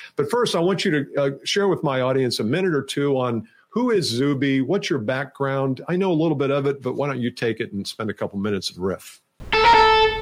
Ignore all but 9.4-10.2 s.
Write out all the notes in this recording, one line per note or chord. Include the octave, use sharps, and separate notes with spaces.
A4
A#4
A4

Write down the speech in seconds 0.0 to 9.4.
But first, I want you to uh, share with my audience a minute or two on who is Zuby, what's your background. I know a little bit of it, but why don't you take it and spend a couple minutes and riff?